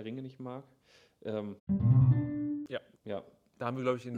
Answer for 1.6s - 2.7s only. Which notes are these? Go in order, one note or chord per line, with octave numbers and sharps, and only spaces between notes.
G3
A#2
C3
B2
D4